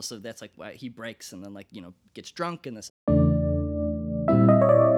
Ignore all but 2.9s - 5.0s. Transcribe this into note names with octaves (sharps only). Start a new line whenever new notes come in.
E2 C#3 E3 A3 D4 D5
A#2 G3 C4 E4 E5
D#5
C#5
D5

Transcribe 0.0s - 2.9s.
So that's like why he breaks, and then like you know gets drunk in this